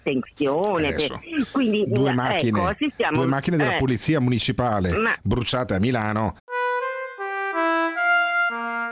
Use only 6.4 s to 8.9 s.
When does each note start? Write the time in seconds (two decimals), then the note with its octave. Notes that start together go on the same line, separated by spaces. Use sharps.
6.50 B4
6.81 C5
7.20 G4
7.54 E4
7.97 F5
8.50 A#3